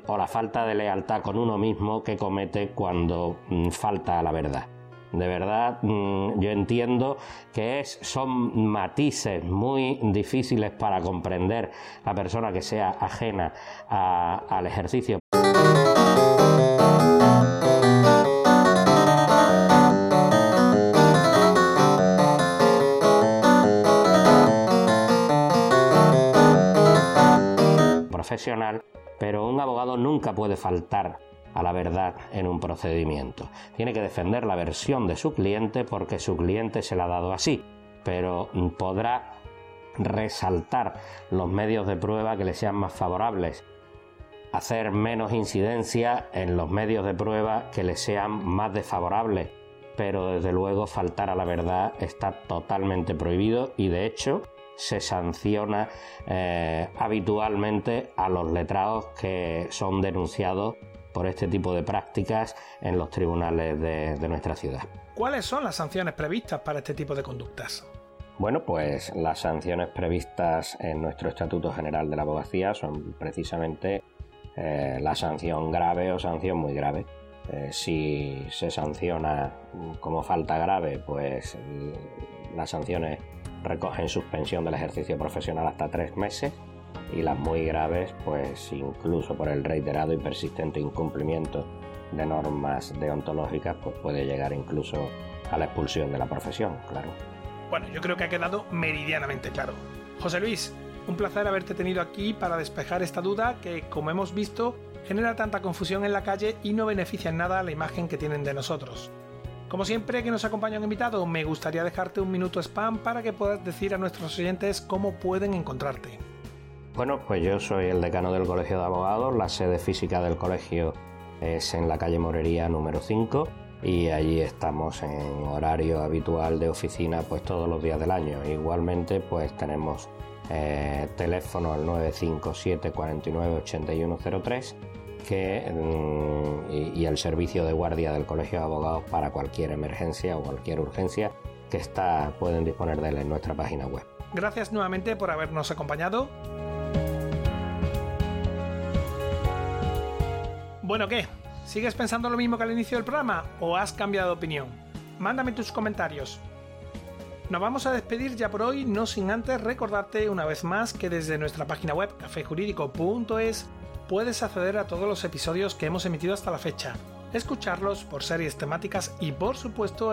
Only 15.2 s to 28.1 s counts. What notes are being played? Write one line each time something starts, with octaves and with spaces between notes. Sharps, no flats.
G2 G#4
G4
D#3 G3 F#4
F#4
C#3 F4
E4
F#3 A#3 C#4 D#4
D#4
C3 G#4
D#3 G3 C4
C3
D#3 F#3 A3
E2 G#4
B2 F#3 A3
F2
C3 E3
B2 G4
G3 A#3 D4
C#3
F#3 B3 D4
F#2 F#4
F4
D3 G3 C4 E4
D#4
D3 D#4
D#4
F3 A3 D4
D#4
F#2
D3 F#3 B3 D4
G2
D3 F#3
A2 D#4
F#3 B3
G#2
D#3 G3 A#3 D4
F2 F4
E4
C#3 F#3 D#4
E4
F2 F#4
D3 G3 C4
F#2
D3 F3
F2 F4
C#3 F3 A#3
C#3
E3 G#3 C#4
A2
F#3 B3 D4
G#2
E3 G#3 C#4
F#2 E4
D#4
D3 F3 G#3 B3 E4
A2
F#3 A#3
A2 F4
F3 A#3
D3
F3 A#3
C3 F#4
D#3 F#3 A3
C3
D#3 G#3 B3 D4
F#2
D#3 G#3
E4
F2 F4
D3 F#3 B3 D4
G2
D#3 G3 A#3
E2 D#4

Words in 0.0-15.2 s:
o la falta de lealtad con uno mismo que comete cuando mm, falta a la verdad. De verdad, mm, yo entiendo que es, son matices muy difíciles para comprender la persona que sea ajena al ejercicio